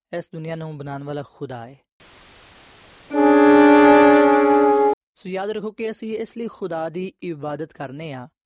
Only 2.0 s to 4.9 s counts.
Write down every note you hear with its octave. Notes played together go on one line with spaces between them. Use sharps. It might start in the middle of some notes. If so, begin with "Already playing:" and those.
C#4 D4 G#4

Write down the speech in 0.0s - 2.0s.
ਇਸ ਦੁਨੀਆ ਨੂੰ ਬਣਾਉਣ ਵਾਲਾ ਖੁਦਾ ਹੈ।